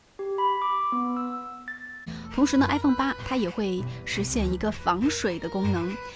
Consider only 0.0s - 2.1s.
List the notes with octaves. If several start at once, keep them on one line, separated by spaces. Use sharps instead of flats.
G4
B5
D6
B3
E6
A6